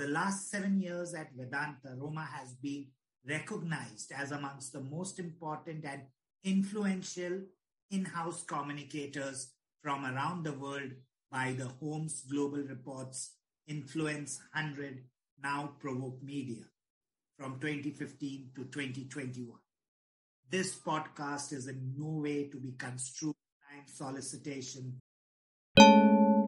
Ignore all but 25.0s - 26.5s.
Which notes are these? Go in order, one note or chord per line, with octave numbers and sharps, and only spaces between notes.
G#3 A3 C#4 C#5 A5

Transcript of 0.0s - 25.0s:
the last seven years at Vedanta, Roma has been recognized as amongst the most important and influential in-house communicators from around the world by the Holmes Global Reports Influence 100 now Provoke Media from 2015 to 2021. This podcast is in no way to be construed time solicitation